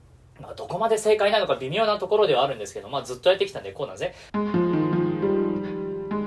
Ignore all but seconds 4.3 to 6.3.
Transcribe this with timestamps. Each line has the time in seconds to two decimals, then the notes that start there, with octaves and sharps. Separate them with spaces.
4.34 G#3
4.54 F3
4.73 D#3
4.93 F3
5.22 G3
6.11 G#3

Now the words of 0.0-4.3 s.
まあ、どこまで正解なのか微妙なところではあるんですけど、まあ、ずっとやってきたんでこうなんですね。